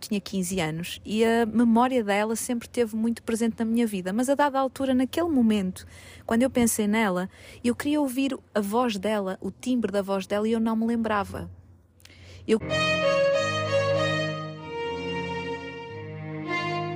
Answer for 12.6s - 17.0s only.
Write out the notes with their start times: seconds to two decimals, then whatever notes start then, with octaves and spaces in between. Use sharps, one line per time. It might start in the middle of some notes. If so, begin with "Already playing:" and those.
Already playing: F2 C3 D#3
12.71 D#5
13.03 C#5
13.34 G#2 D#3 D#5
13.66 C#5
13.97 D#5
14.60 F2 C#3 A#4
15.86 G#2 D#3
16.50 F4